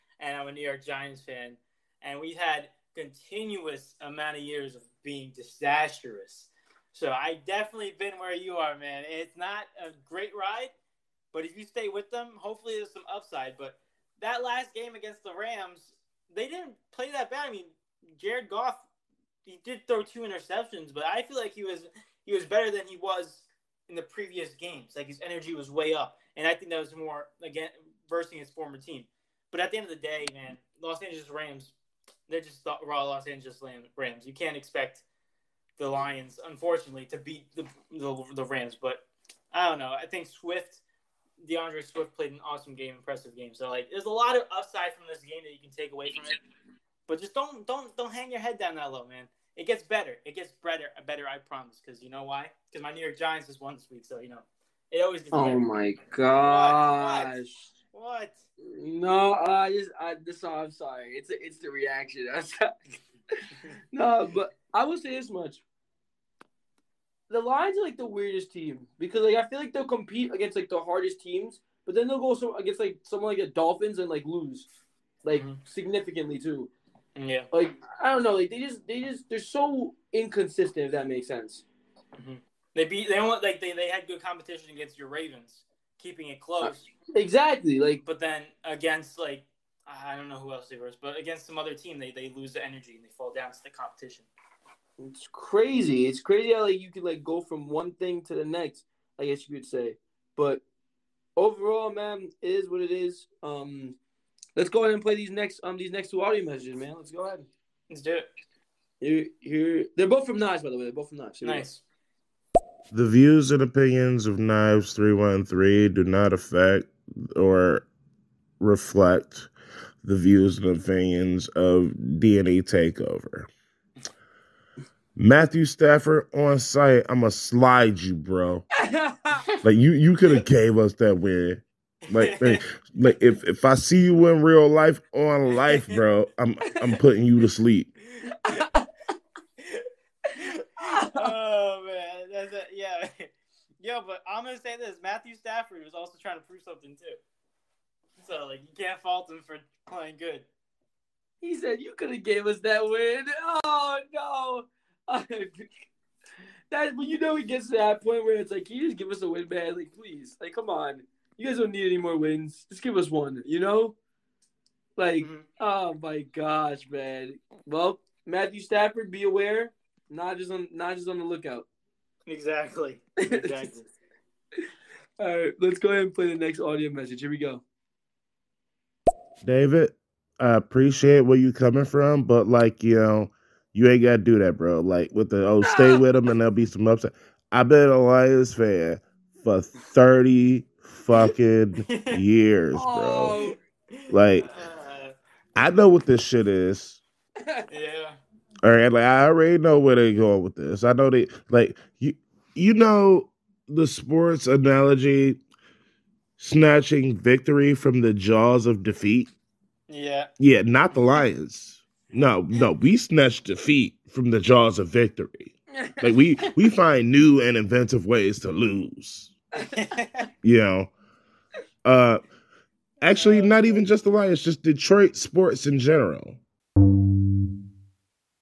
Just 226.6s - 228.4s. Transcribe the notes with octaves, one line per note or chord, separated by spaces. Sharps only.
G2